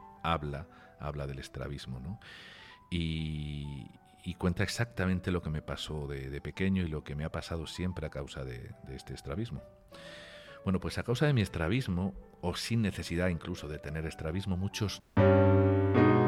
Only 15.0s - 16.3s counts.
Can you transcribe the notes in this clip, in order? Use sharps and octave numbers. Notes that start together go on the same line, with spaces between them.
G2 G3 C#4
B2 G#3 D#4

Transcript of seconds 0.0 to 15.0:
habla, habla del estrabismo, ¿no? Y, y cuenta exactamente lo que me pasó de, pequeño y lo que me ha pasado siempre a causa de, este estrabismo. Bueno, pues a causa de mi estrabismo, o sin necesidad incluso de tener estrabismo, muchos